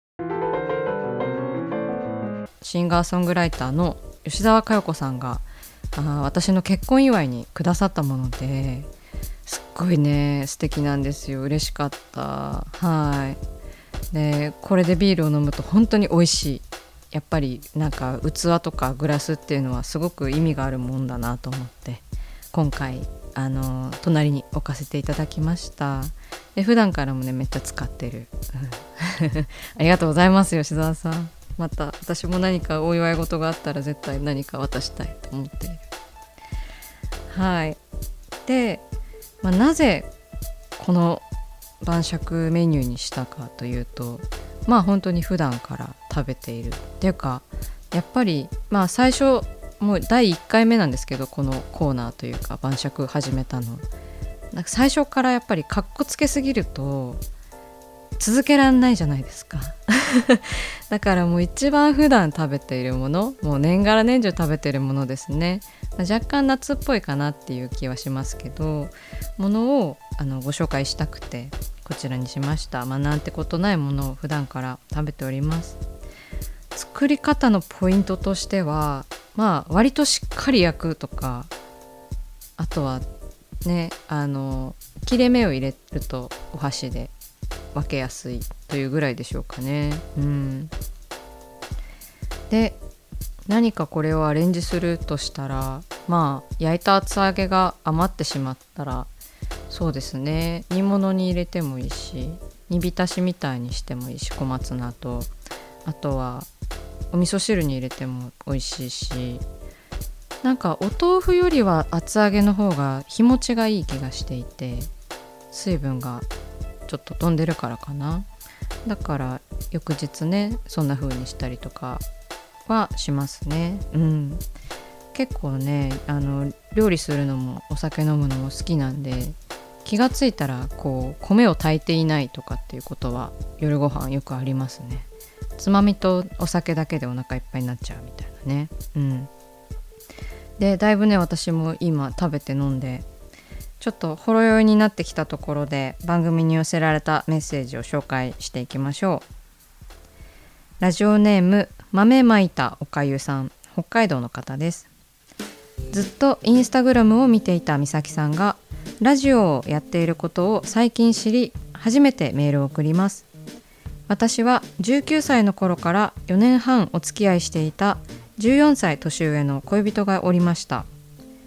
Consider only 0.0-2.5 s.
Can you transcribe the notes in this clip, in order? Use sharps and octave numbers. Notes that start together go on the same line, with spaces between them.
E3 F4
G4 A4
E3
A4 B4
D3 A#4 C5
D3 A#4 C5
G3 A4 B4
B2
C3 A#4 C5
C#4
E3
A3 C5 D5
B3
A2
G#3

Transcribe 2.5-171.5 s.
シンガーソングライターの吉澤佳代子さんがあ私の結婚祝いにくださったものですっごいね素敵なんですよ。嬉しかった。はい。でこれでビールを飲むと本当に美味しい。やっぱりなんか器とかグラスっていうのはすごく意味があるもんだなと思って今回あの隣に置かせていただきました。で普段からもねめっちゃ使ってる。ありがとうございます吉澤さん。また私も何かお祝い事があったら絶対何か渡したいと思っている。はい。で、まあ、なぜこの晩酌メニューにしたかというとまあ本当に普段から食べているっていうかやっぱりまあ最初 もう第1回目なんですけどこのコーナーというか晩酌始めたの。なんか最初からやっぱりかっこつけすぎると続けらんないじゃないですか。だからもう一番普段食べているものもう年がら年中食べているものですね。若干夏っぽいかなっていう気はしますけどものをあのご紹介したくてこちらにしました。まあなんてことないものを普段から食べております。作り方のポイントとしてはまあ割としっかり焼くとかあとはねあの切れ目を入れるとお箸で分けやすいというぐらいでしょうかね。うん、で何かこれをアレンジするとしたらまあ焼いた厚揚げが余ってしまったらそうですね。煮物に入れてもいいし煮浸しみたいにしてもいいし小松菜と。あとはお味噌汁に入れても美味しいし。なんかお豆腐よりは厚揚げの方が日持ちがいい気がしていて水分が。ちょっと飛んでるからかな。だから翌日ねそんな風にしたりとかはしますね。うん。結構ねあの料理するのもお酒飲むのも好きなんで気がついたらこう米を炊いていないとかっていうことは夜ご飯よくありますね。つまみとお酒だけでお腹いっぱいになっちゃうみたいなね。うん。でだいぶね私も今食べて飲んでちょっとほろ酔いになってきたところで番組に寄せられたメッセージを紹介していきましょう。ラジオネーム豆まいたおかゆさん北海道の方です。ずっとインスタグラムを見ていた美咲さんがラジオをやっていることを最近知り初めてメールを送ります。私は19歳の頃から4年半お付き合いしていた 14歳年上の恋人がおりました。